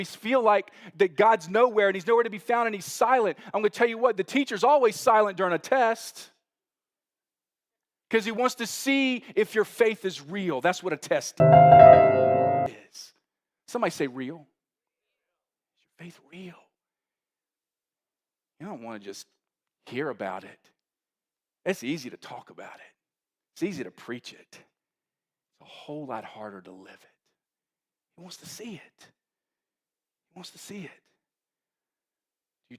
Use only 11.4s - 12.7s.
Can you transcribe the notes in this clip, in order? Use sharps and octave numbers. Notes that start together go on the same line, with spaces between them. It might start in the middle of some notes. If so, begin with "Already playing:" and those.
Already playing: C3 D#3 E5
F5
F5
E5
D#5
E5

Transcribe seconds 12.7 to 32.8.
is. Somebody say real. Is your faith real? You don't want to just hear about it. It's easy to talk about it. It's easy to preach it. It's a whole lot harder to live it. He wants to see it. He wants to see it. You